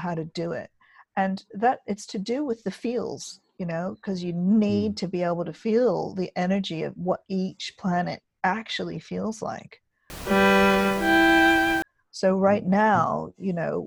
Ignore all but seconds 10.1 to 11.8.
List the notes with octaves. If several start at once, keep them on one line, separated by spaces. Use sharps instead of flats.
G3 B4
E4 G5